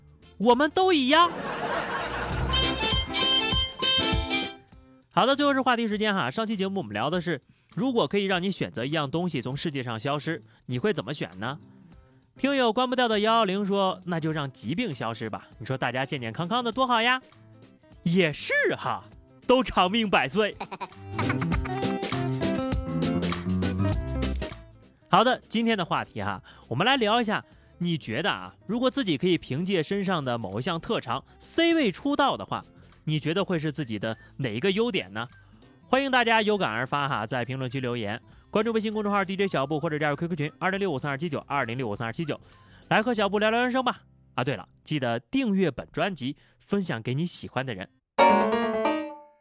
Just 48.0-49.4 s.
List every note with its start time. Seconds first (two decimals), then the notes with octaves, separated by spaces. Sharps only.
48.18 A#3 C#4 F#4 A#4 D5
48.29 G#3
48.40 A3
48.52 A#3
48.62 A3
48.73 A3
48.85 D4 D#4